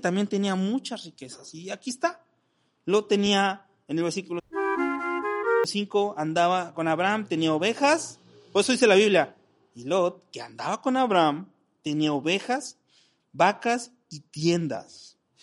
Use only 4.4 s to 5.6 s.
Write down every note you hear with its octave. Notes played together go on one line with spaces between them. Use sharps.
E4 G4
C#4 F4
C#4 F4
F4 G#4
G4 A#4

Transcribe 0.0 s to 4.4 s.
también tenía muchas riquezas. Y aquí está. Lot tenía, en el versículo